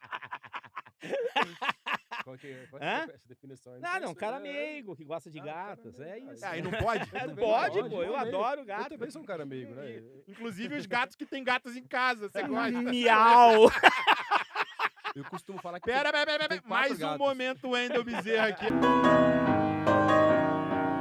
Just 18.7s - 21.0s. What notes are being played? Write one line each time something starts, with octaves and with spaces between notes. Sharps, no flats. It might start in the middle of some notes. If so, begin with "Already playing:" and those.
Already playing: E2 C3 E3
B4 C#5
E2 C3 E3 C#5 D#5
G#2 D#3
G#2 D#3 C5 D5
C#5 D#5
F#2 D#3
F#2 D#3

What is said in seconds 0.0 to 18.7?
Qual que é, qual Hã? é essa definição aí? Não, não, um cara né? meigo que gosta de Ah, um cara gatos, meigo, é cara. isso. Ah, e não pode? É, pode, pode, pô, eu eu adoro Eu gato. também sou um cara amigo, né? Inclusive os gatos que têm gatos em casa. Você gosta? Miau! Eu costumo falar que. Pera, pera, pera, tem pera. Mais um gatos. momento Wendel Bezerra aqui